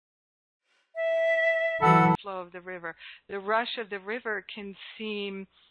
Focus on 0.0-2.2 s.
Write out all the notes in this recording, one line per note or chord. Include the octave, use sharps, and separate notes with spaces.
E5
E3 F#3 A4 F#5 B5 E6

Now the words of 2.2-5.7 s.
flow of the river the rush of the river can seem